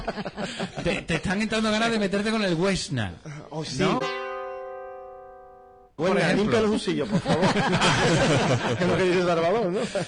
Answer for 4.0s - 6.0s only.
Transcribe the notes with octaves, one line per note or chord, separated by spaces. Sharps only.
B3 G4 C5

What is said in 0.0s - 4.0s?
Te, te están entrando ganas de meterte con el Westna. Oh, sí, ¿no?